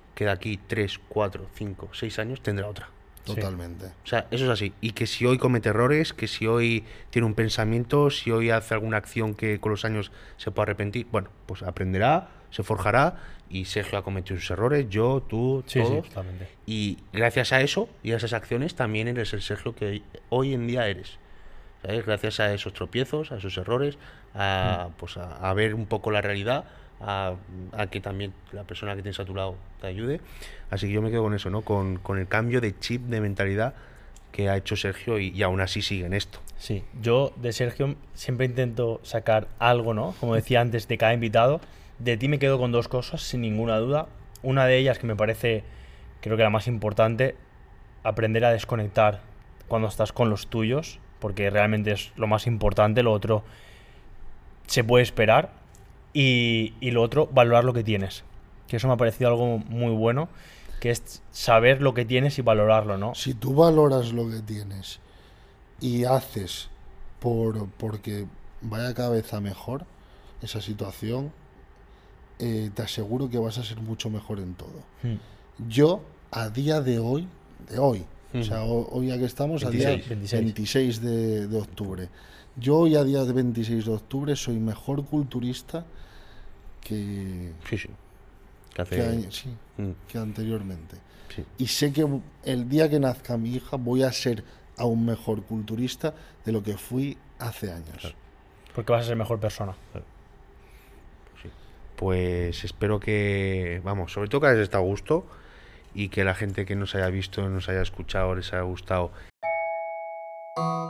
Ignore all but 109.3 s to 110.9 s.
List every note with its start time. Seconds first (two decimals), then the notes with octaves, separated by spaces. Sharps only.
109.43 E5 G#5 C#7
110.57 E3 F#5 C#6 D#6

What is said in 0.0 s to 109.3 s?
que de aquí 3, 4, 5, 6 años tendrá otra. Sí. totalmente. O sea, eso es así. Y que si hoy comete errores, que si hoy tiene un pensamiento, si hoy hace alguna acción que con los años se puede arrepentir, bueno, pues aprenderá, se forjará y Sergio ha cometido sus errores, yo, tú, Sí, sí, todos. totalmente. Y gracias a eso y a esas acciones también eres el Sergio que hoy en día eres. ¿Sabes? Gracias a esos tropiezos, a esos errores, a, pues a, a ver un poco la realidad, a, a que también la persona que tienes a tu lado te ayude. Así que yo me quedo con eso, ¿no? Con, con el cambio de chip, de mentalidad que ha hecho Sergio y, y aún así sigue en esto. Sí, yo de Sergio siempre intento sacar algo, ¿no? Como decía antes, de cada invitado. De ti me quedo con dos cosas, sin ninguna duda. Una de ellas que me parece, creo que la más importante, aprender a desconectar cuando estás con los tuyos, porque realmente es lo más importante. Lo otro se puede esperar. Y, y lo otro, valorar lo que tienes. Que eso me ha parecido algo muy bueno, que es saber lo que tienes y valorarlo, ¿no? Si tú valoras lo que tienes y haces por porque vaya cabeza mejor esa situación, eh, te aseguro que vas a ser mucho mejor en todo. Mm. Yo, a día de hoy, de hoy, o sea, hoy ya que estamos, a día 26. 26. 26 de, de octubre. Yo hoy a día de 26 de octubre soy mejor culturista que, Sí, sí. Que hace- que, a- sí, Mm, que anteriormente. sí. Y sé que el día que nazca mi hija voy a ser aún mejor culturista de lo que fui hace años. Claro. Porque vas a ser mejor persona. Sí. Pues espero que, vamos, sobre todo que hayas estado a gusto y que la gente que nos haya visto, nos haya escuchado, les haya gustado